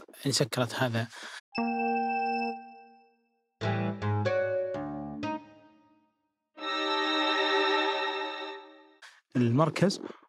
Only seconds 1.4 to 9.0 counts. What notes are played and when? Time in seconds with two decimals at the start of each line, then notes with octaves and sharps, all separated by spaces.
1.55 A#3 G5 E7
3.61 A2 E3 G3
4.02 G#2
4.25 F#4 C#5 D5
4.74 D2
5.23 D#4
6.61 D#4 G4 C#5 A5 E6 A#6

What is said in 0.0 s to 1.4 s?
يعني سكرت هذا